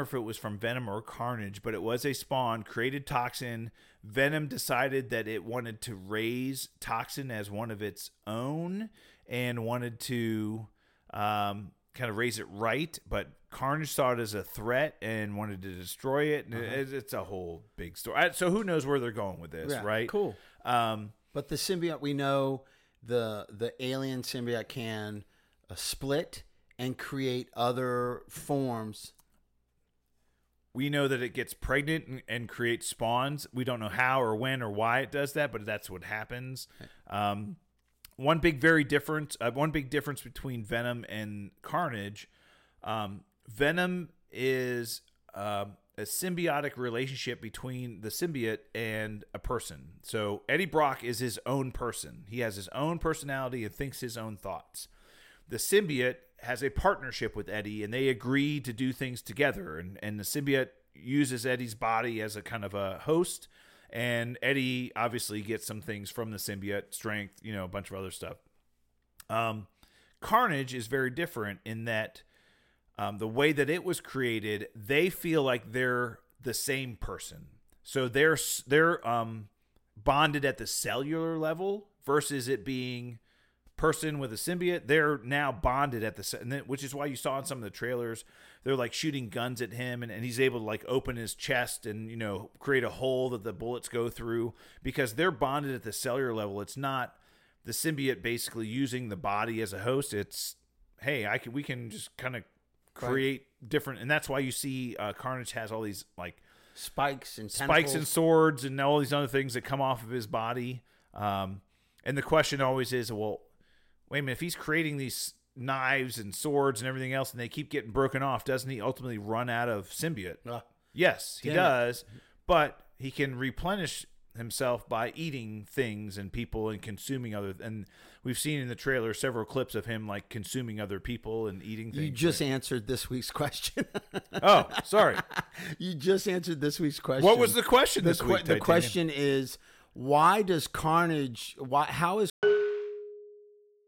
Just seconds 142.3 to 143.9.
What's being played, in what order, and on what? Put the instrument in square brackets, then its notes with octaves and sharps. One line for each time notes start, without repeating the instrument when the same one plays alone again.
[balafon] G#4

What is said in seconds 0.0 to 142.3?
if it was from Venom or Carnage, but it was a spawn created Toxin. Venom decided that it wanted to raise Toxin as one of its own and wanted to um, kind of raise it right, but Carnage saw it as a threat and wanted to destroy it. And it- It's a whole big story. So who knows where they're going with this, Yeah, right? Cool. Um, But the symbiote, we know the the alien symbiote can uh, split and create other forms. we know that it gets pregnant and, and creates spawns. We don't know how or when or why it does that, but that's what happens. Um, one big, very different, uh, one big difference between Venom and Carnage. Um, Venom is um a symbiotic relationship between the symbiote and a person. So Eddie Brock is his own person. He has his own personality and thinks his own thoughts the symbiote has a partnership with Eddie and they agree to do things together and, and the symbiote uses Eddie's body as a kind of a host and Eddie obviously gets some things from the symbiote strength you know a bunch of other stuff um, Carnage is very different in that um, the way that it was created they feel like they're the same person so they're they're um, bonded at the cellular level versus it being person with a symbiote, they're now bonded at the which is why you saw in some of the trailers they're like shooting guns at him and, and he's able to like open his chest and you know create a hole that the bullets go through because they're bonded at the cellular level. It's not the symbiote basically using the body as a host. It's hey, I can we can just kind of create different and that's why you see uh, Carnage has all these like Spikes and spikes and swords and all these other things that come off of his body. Um, and the question always is, well, wait a minute, if he's creating these knives and swords and everything else, and they keep getting broken off, doesn't he ultimately run out of symbiote? Ah. yes, he Damn it. does, but he can replenish himself by eating things and people and consuming other. And we've seen in the trailer several clips of him like consuming other people and eating things. You just answered this week's question. oh, sorry. you just answered this week's question. What was the question The, this week? the Titanium? question is why does Carnage? Why? How is